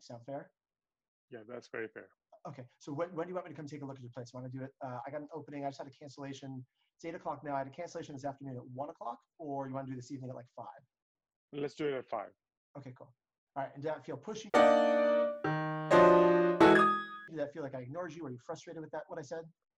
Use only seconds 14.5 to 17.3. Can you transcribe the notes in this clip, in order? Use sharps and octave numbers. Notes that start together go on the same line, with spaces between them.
A#3 D4 D#4 D5 F#5
D#3
F3 D4 F#4 C5 C#5 D#5
E3 G#3 E4 F#4 A4
D#6 G#6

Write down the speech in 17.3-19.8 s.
Did that feel like I ignored you? Were you frustrated with that? What I said?